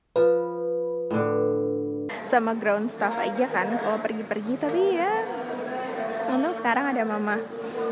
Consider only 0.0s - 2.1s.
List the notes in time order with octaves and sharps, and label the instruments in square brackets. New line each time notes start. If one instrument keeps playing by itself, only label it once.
[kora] F3 [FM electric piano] B4
[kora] A2 D3